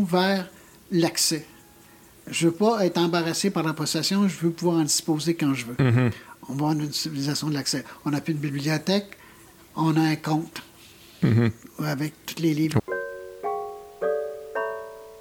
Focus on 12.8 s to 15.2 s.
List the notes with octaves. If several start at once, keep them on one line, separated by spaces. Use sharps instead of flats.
F#4 A#4 C#5
G#4 F5 G5 C#6
G4 A4 C#5 D5 F5 D#6
A4 C#5 E5 A#5 B5 C#6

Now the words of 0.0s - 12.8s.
vers l'accès. Je ne veux pas être embarrassé par la possession, je veux pouvoir en disposer quand je veux. Mm-hmm. On va avoir une civilisation de l'accès. On n'a plus de bibliothèque, on a un compte mm-hmm. avec tous les livres.